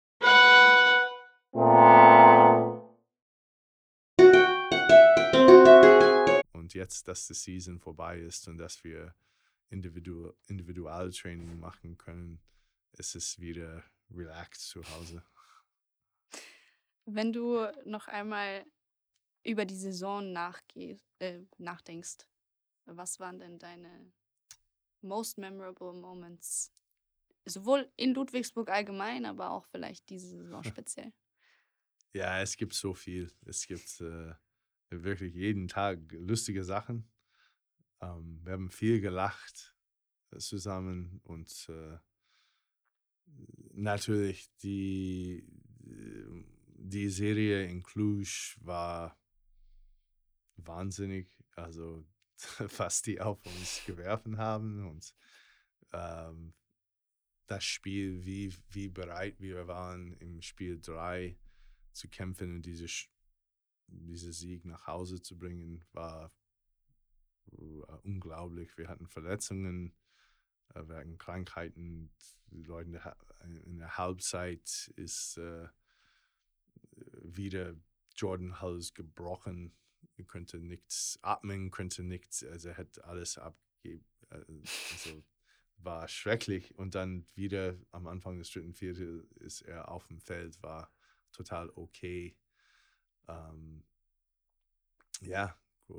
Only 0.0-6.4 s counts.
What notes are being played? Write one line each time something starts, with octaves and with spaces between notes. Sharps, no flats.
B4 F#5
A#2 A3 B3 C4
F#4
G5
F#5
E5
G5
C4
F#4
E5
G#4
G#5
C#5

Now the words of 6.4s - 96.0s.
Und jetzt, dass die Season vorbei ist und dass wir Individu Individualtraining machen können, ist es wieder relaxed zu Hause. Wenn du noch einmal über die Saison äh, nachdenkst, was waren denn deine most memorable moments? Sowohl in Ludwigsburg allgemein, aber auch vielleicht diese Saison speziell. Ja, es gibt so viel. Es gibt äh, wirklich jeden Tag lustige Sachen. Ähm, wir haben viel gelacht äh, zusammen und äh, natürlich die, die Serie in Cluj war wahnsinnig. Also was die auf uns geworfen haben und ähm, das Spiel, wie, wie bereit wir waren im Spiel 3 zu kämpfen und diese, diese Sieg nach Hause zu bringen, war, war unglaublich. Wir hatten Verletzungen, äh, wegen Krankheiten. Die Leute in der Halbzeit ist äh, wieder Jordan Hals gebrochen er könnte nichts atmen, könnte nichts, also er hat alles abgegeben. Also war schrecklich. Und dann wieder am Anfang des dritten Viertel ist er auf dem Feld, war total okay. Ähm, ja,